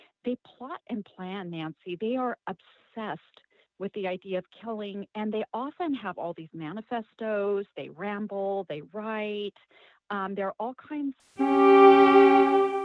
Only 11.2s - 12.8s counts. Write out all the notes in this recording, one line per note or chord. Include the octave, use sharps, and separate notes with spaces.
C#4 G4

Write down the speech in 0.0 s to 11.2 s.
they plot and plan, Nancy. They are obsessed with the idea of killing, and they often have all these manifestos. They ramble, they write. Um, there are all kinds